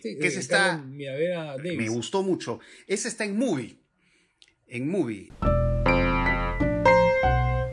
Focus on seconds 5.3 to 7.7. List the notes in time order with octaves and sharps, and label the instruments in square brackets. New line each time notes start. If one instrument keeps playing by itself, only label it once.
[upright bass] E1 E4 [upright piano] D5 E6
[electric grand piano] F2 D7 [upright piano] C5
[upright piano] B6
[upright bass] A1 F3 [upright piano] D4
[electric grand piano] C5 C7 [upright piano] A#5
[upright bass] B1 [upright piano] F#5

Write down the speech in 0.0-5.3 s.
que está. Me gustó mucho. Esa está en movie. En movie.